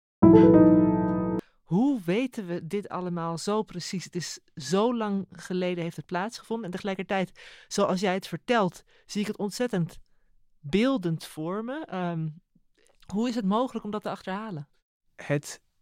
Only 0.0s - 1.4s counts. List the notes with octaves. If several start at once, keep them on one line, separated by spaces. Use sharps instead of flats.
B1 A2 E3 E4
A4
B4
D#4